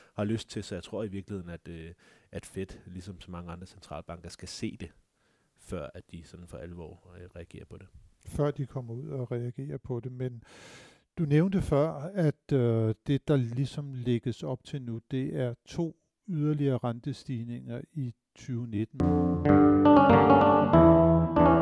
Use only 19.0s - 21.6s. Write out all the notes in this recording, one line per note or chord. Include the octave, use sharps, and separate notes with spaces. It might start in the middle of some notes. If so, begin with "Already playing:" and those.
Already playing: F2 D3
G2 D3
D4
C#4
G2 D3 A#3
C#4
D4
E2 E3 E4
E2 E3 D4
C#4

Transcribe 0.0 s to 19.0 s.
har lyst til. Så jeg tror i virkeligheden, at, øh, at Fed, ligesom så mange andre centralbanker, skal se det, før at de sådan for alvor øh, reagerer på det. før de kommer ud og reagerer på det. Men du nævnte før, at øh, det, der ligesom lægges op til nu, det er to yderligere rentestigninger i 2019.